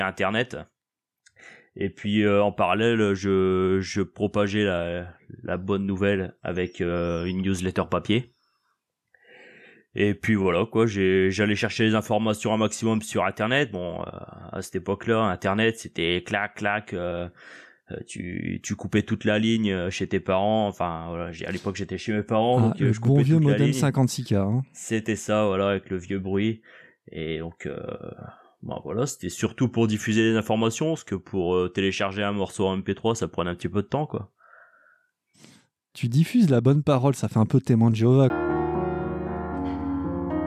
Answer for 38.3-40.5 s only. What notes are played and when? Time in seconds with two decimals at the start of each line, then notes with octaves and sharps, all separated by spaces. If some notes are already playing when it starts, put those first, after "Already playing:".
Already playing: D#2 D#3 D#4 F4
38.49 D#2 F#4
38.75 F#3
39.01 D#2
39.27 D#2
39.52 F#2
39.79 F#2
40.04 F3
40.30 D#4